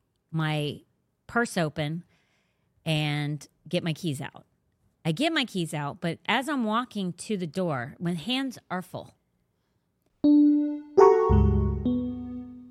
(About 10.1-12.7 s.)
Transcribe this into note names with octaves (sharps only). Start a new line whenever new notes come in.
D4
F#4 G4 A4 F#5 A#5 C#6
C#2 G2 G#3
B3